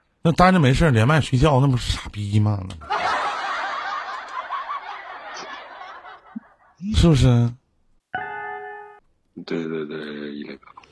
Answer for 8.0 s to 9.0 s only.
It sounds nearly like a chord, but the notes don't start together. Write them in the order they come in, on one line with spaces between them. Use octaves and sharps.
F#5 G#4 A5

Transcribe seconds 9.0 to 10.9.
对 对对，那个